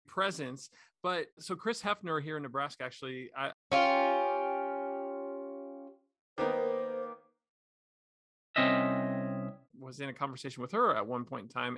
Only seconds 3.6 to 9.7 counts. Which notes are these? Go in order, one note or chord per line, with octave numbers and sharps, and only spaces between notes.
C#4 F4 G4
D#3 A#3 B3 D#4 C5
C2 D3 C4 C#4 D#5 E5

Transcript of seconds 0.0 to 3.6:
presence. But so Chris Hefner here in Nebraska, actually, I